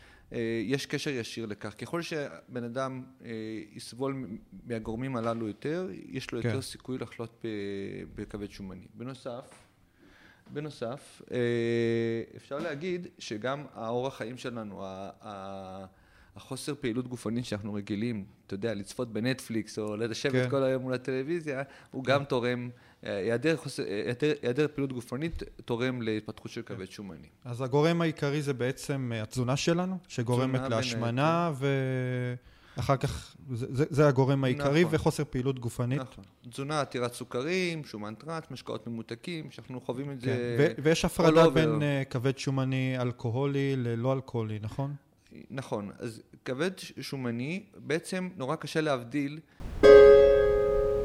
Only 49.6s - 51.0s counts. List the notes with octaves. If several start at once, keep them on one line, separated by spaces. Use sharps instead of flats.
G#4 C5 C#5 E5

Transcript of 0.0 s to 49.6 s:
אה, יש קשר ישיר לכך. ככל שבן אדם אה, יסבול מהגורמים הללו יותר, יש לו כן. יותר סיכוי לחלות בכבד שומני. בנוסף, בנוסף, אפשר להגיד שגם האורח חיים שלנו, החוסר פעילות גופנית שאנחנו רגילים, אתה יודע, לצפות בנטפליקס או לשבת כן. כל היום מול הטלוויזיה, הוא גם תורם, היעדר, חוסר, היעדר פעילות גופנית תורם להתפתחות של כבד שומני. אז הגורם העיקרי זה בעצם התזונה שלנו, שגורמת להשמנה ו... אחר כך, זה, זה הגורם העיקרי נכון. וחוסר פעילות גופנית. נכון. תזונה עתירת סוכרים, שומן טראנס, משקאות ממותקים, שאנחנו חווים את כן. זה... ו- ויש הפרדה בין uh, כבד שומני אלכוהולי ללא אלכוהולי, נכון? נכון, אז כבד שומני, בעצם נורא קשה להבדיל